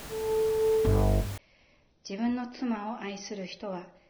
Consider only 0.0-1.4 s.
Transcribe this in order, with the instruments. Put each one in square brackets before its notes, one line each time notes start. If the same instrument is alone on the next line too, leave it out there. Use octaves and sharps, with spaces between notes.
[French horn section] A4
[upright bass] G1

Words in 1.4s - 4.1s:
自分の妻を愛する人は